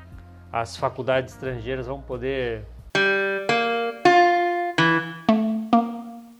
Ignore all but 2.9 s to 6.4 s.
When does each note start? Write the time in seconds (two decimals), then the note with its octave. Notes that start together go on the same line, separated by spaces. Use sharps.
2.95 G3
3.49 A#3
4.05 F4
4.78 E3
5.29 A3
5.73 A#3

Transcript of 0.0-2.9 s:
as faculdades estrangeiras vão poder